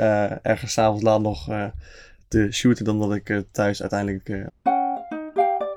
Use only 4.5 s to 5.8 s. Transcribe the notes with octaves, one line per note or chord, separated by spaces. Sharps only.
C#4 F#5 G5
F5
D#4
G4 F5 G5
D5